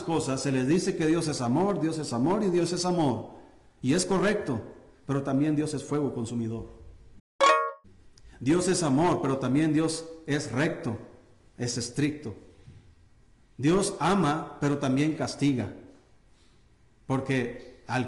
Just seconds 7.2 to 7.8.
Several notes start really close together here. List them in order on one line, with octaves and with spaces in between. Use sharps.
C#5 C#6 A#4 D#5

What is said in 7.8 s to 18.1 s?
Dios es amor, pero también Dios es recto es estricto. Dios ama, pero también castiga. Porque al